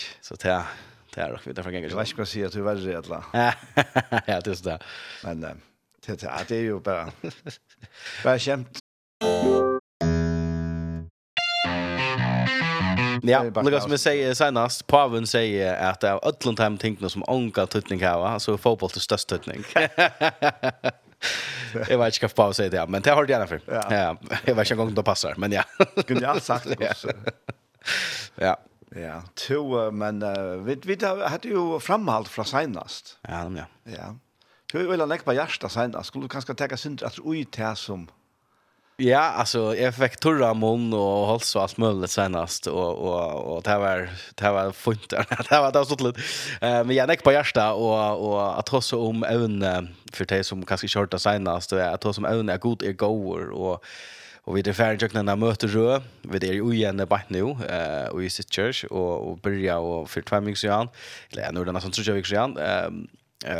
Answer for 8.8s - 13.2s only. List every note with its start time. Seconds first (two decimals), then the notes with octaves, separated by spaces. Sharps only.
9.21 F2 A3
9.42 C4 G4
10.01 E2
11.38 F5
11.65 F2
11.98 C3
12.18 B1
12.47 C4
12.61 E3
12.80 F#2
12.98 B2